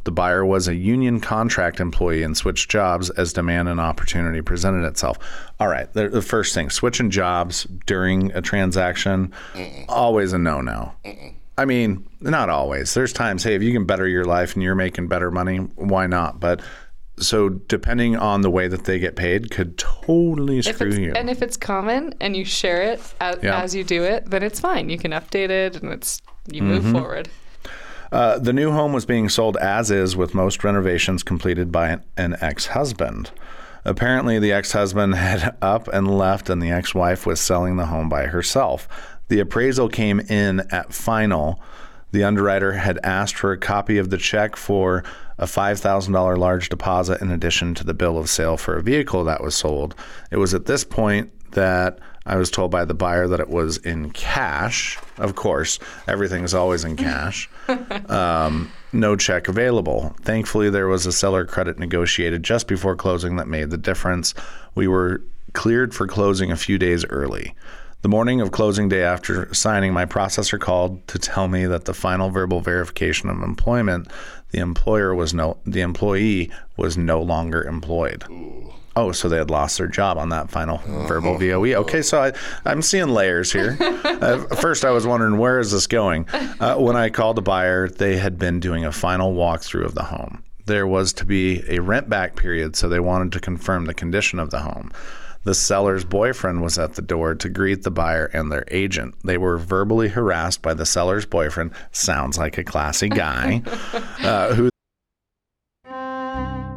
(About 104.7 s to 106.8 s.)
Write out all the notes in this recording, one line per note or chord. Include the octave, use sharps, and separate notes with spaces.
C4
C2 G2